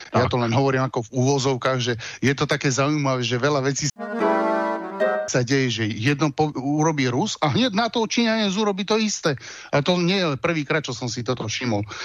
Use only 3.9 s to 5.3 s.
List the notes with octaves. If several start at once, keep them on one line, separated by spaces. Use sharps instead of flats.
G#3 A#3
A#3
G3 A3 C#4 E4 G#4 B4
F#3
G3
F#3 G#3 G4 C5 D#5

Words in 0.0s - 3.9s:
Ja to len hovorím ako v úvozovkách, že je to také zaujímavé, že veľa vecí